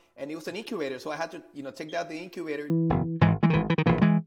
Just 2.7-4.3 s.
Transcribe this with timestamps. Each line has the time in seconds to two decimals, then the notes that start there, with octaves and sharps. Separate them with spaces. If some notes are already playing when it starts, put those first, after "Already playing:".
Already playing: E3
2.90 F#1 E2 B2
3.21 G#1 G#2 E3 G#3
3.43 E3 G#3
3.50 D#3
3.53 G#1 G#2 E3
3.70 E3
3.78 D#3
3.86 A#1 A#2 E3
4.02 E3 G#3